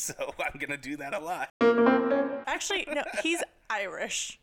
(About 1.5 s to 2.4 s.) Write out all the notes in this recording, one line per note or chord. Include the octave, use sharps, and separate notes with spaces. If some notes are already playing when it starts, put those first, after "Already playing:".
A#3
A#3
C4
C#4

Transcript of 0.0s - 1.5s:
so I'm gonna do that a lot.